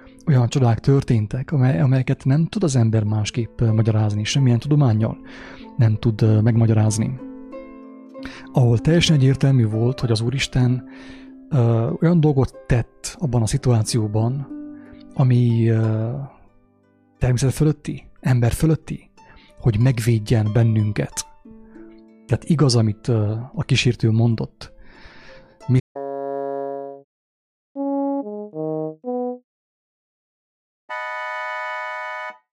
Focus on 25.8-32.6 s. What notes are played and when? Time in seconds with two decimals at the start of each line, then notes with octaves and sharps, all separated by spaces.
25.95 C#3
27.77 C#4
28.23 G#3
28.54 D#3
29.05 B3
30.90 D#5 F#5 A5 B5